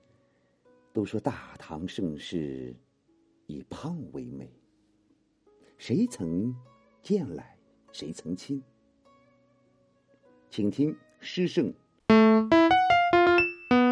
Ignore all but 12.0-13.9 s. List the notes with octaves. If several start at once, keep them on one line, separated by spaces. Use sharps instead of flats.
A3
E4
F#5
F5
F4
F4
E7
B3